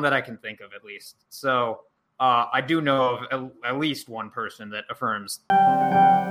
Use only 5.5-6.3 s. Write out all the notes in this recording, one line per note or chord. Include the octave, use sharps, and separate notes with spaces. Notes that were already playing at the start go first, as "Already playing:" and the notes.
Already playing: G3 G5
C4
F#5
G3 G5
F#5